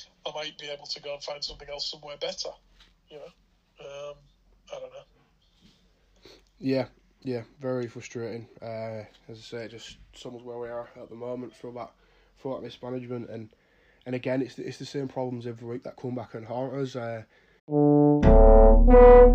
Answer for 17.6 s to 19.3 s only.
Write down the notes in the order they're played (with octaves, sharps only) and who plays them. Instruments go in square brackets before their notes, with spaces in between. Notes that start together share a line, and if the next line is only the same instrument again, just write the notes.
[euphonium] D3
[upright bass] D1 A#3 [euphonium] A2
[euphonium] B3